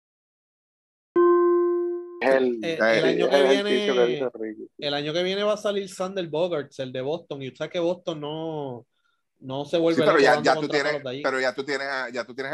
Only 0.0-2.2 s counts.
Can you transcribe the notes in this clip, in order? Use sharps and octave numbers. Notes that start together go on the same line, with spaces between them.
F4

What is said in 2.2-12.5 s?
el, año que viene, el año que viene va a salir Sander Bogarts, el de Boston, y usted que Boston no, no se vuelve pero ya, ya tú tienes, pero ya tú tienes, ya tú tienes